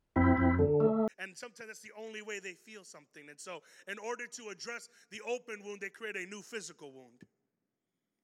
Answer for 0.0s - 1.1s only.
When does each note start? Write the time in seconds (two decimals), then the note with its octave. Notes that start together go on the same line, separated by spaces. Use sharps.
0.16 F2 C4 E4
0.37 F2
0.59 D3
0.80 A3